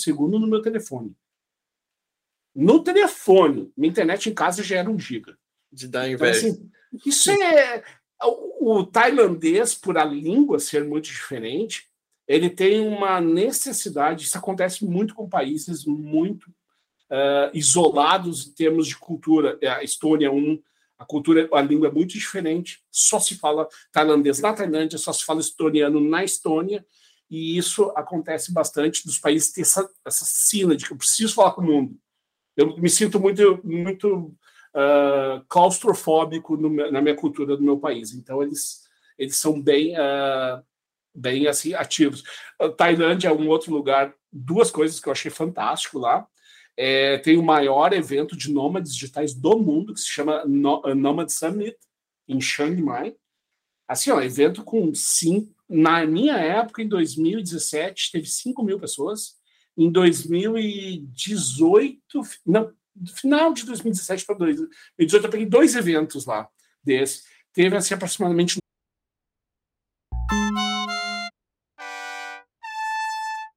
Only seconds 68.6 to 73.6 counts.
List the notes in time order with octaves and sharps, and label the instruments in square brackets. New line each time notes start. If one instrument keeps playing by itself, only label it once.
[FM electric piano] A#1
[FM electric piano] G#3 C6 E6 [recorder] A5
[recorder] F#5
F5
[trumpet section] D4 B4 F#5 G5
A5